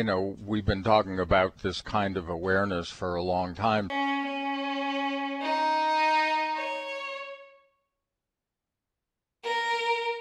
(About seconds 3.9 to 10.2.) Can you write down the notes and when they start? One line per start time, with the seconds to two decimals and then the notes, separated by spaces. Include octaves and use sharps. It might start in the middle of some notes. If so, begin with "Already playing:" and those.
Already playing: C#4
4.26 C#4
5.41 D#4
6.56 C#5
9.44 A#4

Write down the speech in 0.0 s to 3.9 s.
know, we've been talking about this kind of awareness for a long time,